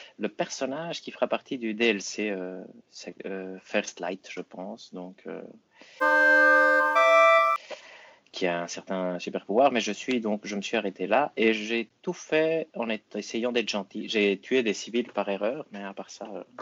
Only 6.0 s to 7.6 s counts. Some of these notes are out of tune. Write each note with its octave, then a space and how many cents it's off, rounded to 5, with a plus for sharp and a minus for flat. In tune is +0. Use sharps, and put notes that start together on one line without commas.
D4 +40 C5 +0
E5 +0 D6 +0